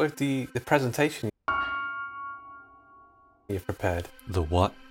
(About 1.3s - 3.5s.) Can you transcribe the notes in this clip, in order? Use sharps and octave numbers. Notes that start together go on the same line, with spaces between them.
C#6 F6